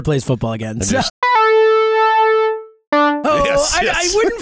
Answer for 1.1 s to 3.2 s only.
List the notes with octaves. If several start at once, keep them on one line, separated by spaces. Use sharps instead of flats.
B4
A4
D4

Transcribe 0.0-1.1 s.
plays football again. So just-